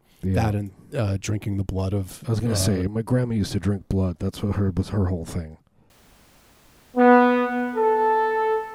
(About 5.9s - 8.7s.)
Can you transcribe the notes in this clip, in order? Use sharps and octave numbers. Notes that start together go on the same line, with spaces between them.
B3
A4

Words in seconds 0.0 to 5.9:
Yeah. That and uh, drinking the blood of. I was gonna uh, say, my grandma used to drink blood. That's what her was her whole thing.